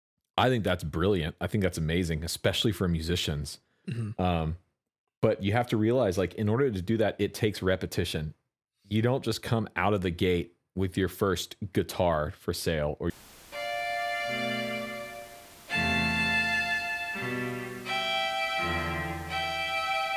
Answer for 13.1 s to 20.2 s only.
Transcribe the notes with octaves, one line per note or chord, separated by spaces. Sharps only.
D5 F5
B2 A3
E2 C3 E3 A3 F5 A5
B2 G3
E5 G5
E2 D3 F3
E5 G5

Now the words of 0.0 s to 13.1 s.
I think that's brilliant. I think that's amazing, especially for musicians. Mhm. Um, but you have to realize, like, in order to do that, it takes repetition. You don't just come out of the gate with your first guitar for sale or